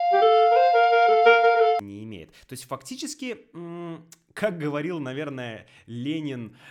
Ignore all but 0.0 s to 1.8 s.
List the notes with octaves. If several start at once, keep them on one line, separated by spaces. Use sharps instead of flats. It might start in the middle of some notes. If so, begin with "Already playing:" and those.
Already playing: F5
G4
A4
A#4
C5
A#4
A#4
A4
A#4
A#4
A#4
A4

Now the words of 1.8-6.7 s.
не имеет. То есть фактически, как говорил, наверное, Ленин